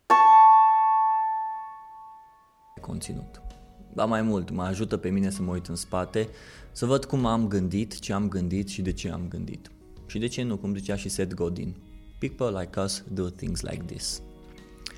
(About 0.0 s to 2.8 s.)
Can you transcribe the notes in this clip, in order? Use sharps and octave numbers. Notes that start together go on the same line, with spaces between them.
A5 C#6